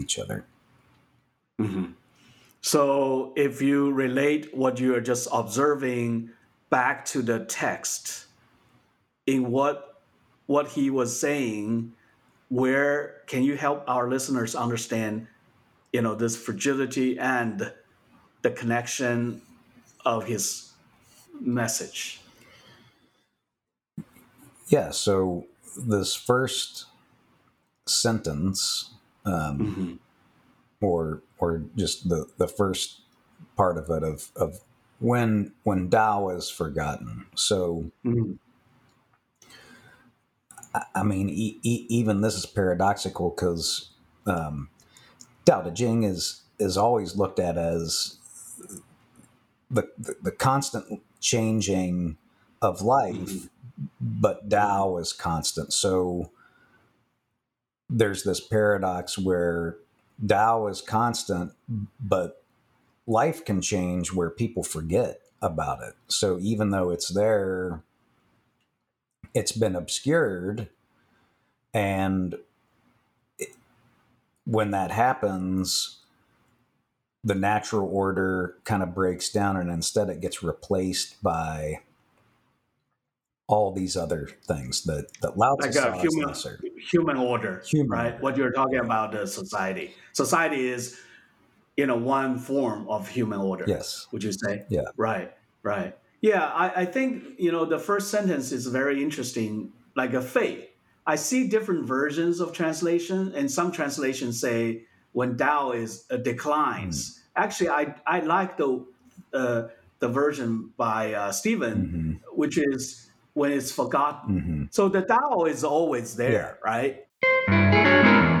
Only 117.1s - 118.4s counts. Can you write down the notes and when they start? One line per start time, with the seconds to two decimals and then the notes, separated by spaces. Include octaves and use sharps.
117.23 C5
117.48 G2 E4
117.72 A3 G#4
117.84 D4 F#4 C#5
118.02 G#3 B3 C4 E4 A#4
118.20 E2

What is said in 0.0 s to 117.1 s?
each other Mhm. So if you relate what you are just observing back to the text, in what what he was saying, where can you help our listeners understand, you know, this fragility and the connection of his message? Yeah. So this first sentence, um, mm-hmm. or or just the the first part of it of of when when Tao is forgotten. So. Mm-hmm. I mean, e- e- even this is paradoxical because um, Tao Te Ching is is always looked at as the, the, the constant changing of life, mm-hmm. But Tao is constant. So there's this paradox where Tao is constant, but life can change where people forget about it. So even though it's there, it's been obscured. And it, when that happens, the natural order kind of breaks down and instead it gets replaced by all these other things that that Lao Tzu like human, human order, human right? Order. What you're talking about the society. Society is, you know, one form of human order. Yes. Would you say? Yeah. Right. Right. Yeah. I, I think you know the first sentence is very interesting, like a faith. I see different versions of translation, and some translations say when Tao is uh, declines. Mm. Actually, I I like the uh, the version by uh, Stephen, mm-hmm. which is when it's forgotten. Mm-hmm. So the Tao is always there, yeah. right?